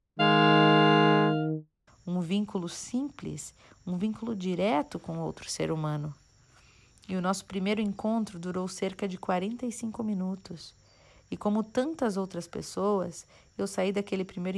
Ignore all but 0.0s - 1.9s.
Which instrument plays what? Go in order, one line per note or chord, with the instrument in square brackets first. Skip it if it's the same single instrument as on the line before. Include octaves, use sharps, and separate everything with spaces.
[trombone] D#3 [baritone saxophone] G#3 [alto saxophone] F5